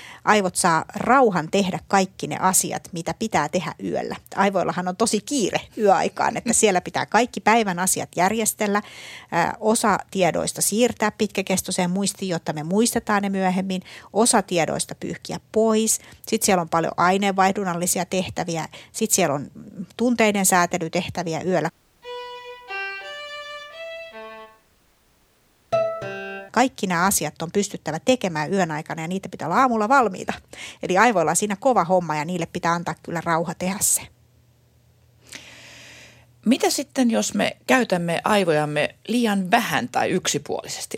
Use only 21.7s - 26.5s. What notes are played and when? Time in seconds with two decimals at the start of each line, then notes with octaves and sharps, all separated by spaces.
22.04 B4
22.68 G4
23.03 D5
23.73 E5
24.14 A3
25.72 E5
26.02 G3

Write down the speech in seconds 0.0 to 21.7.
aivot saa rauhan tehdä kaikki ne asiat, mitä pitää tehdä yöllä. Aivoillahan on tosi kiire yöaikaan, että siellä pitää kaikki päivän asiat järjestellä, osa tiedoista siirtää pitkäkestoiseen muistiin, jotta me muistetaan ne myöhemmin, osa tiedoista pyyhkiä pois. Sitten siellä on paljon aineenvaihdunnallisia tehtäviä, sitten siellä on tunteiden säätelytehtäviä yöllä.